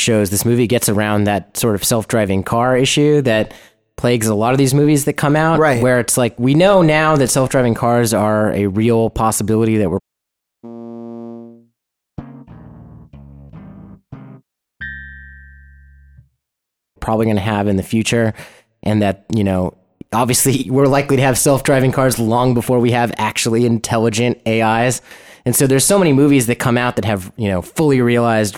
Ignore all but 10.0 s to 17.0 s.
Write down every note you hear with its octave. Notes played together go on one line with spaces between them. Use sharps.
A#2
C#3 A#3 C4
A#1 D#2 A2
C#2
G#1 E2 D#3 G3
C3 D#3 G3 G#3
C#2 G6 A6 A#6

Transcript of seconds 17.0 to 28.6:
probably going to have in the future, and that you know. Obviously, we're likely to have self-driving cars long before we have actually intelligent AIs. And so there's so many movies that come out that have, you know, fully realized